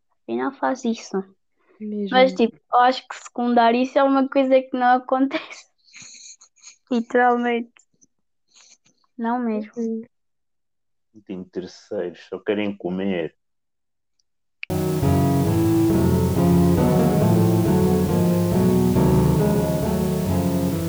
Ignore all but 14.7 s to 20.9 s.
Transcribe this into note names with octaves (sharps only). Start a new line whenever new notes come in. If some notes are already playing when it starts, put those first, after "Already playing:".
Already playing: F#2 D#3 F#3
F#2 C#3 E3
A2 E3
F2 C3 D#3 F#3 A3
F2 C#3 F3
D#2 D3 F#3 B3
B3
A#3
G#3
A2 F3 A3
F2 D3 F#3 A3
B3
G#2 F3 A#3
E2 B2 F#3 A3
D2 C3 D#3 F#3 A#3
A3
D#2 C#3 F3 G#3
D#2 D#3 F#3 A3
F#2 C#3 F3
E3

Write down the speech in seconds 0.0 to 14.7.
Afinal faz isso. Mesmo. Mas, tipo, eu acho que secundário isso é uma coisa que não acontece. Literalmente. Não mesmo. Tem terceiros, só querem comer.